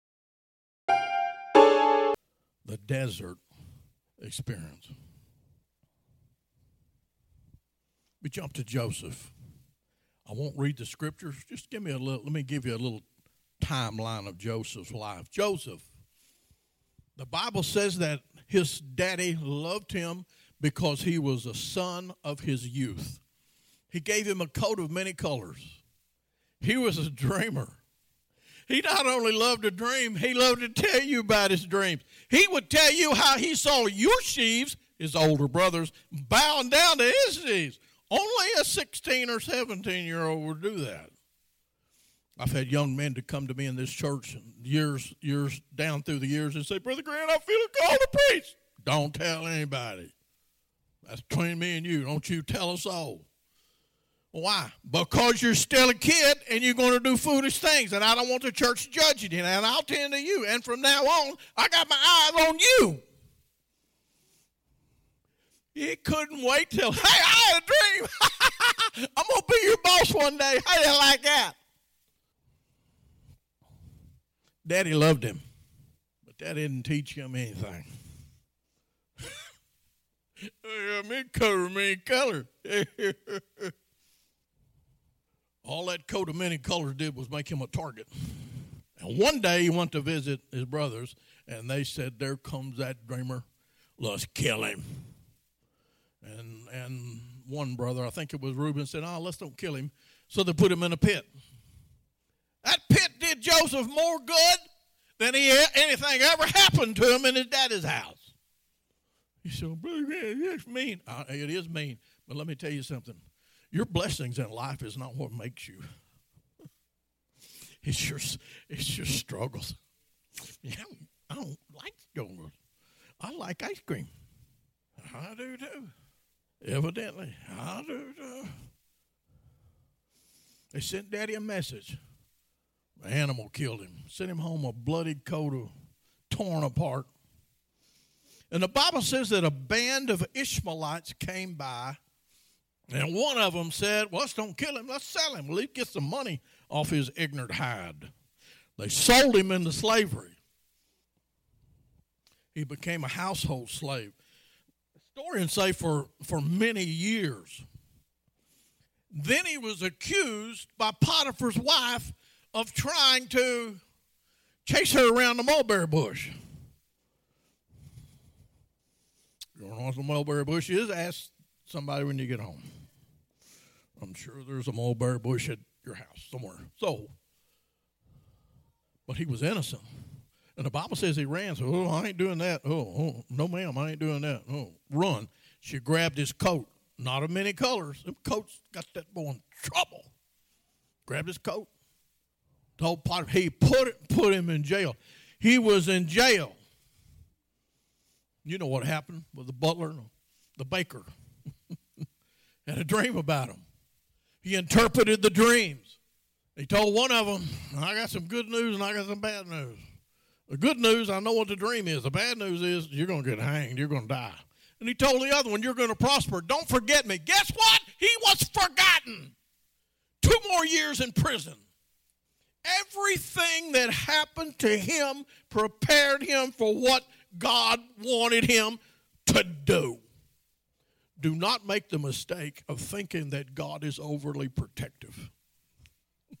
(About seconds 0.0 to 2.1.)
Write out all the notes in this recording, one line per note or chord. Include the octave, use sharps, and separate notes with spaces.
F5 G5
D4 G#4 A4 C#5 G#5 A5